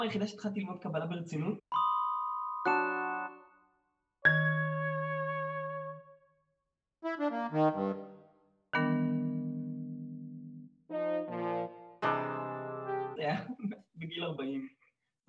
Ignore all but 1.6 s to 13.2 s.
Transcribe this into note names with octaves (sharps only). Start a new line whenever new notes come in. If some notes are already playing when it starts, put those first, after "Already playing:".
B5 C6 D#6
F#3 D4 F#6 C#7 E7
D#3 C#5 G#6
E4
D4
A#3
D#3
G2
D#3 E3 G3 B3 D4 A#4
F3 D#4
A#2 F3
C3 E3 G3 G#3 D4 E6
G4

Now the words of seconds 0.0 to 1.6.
היחידה שהתחלתי ללמוד קבלה ברצינות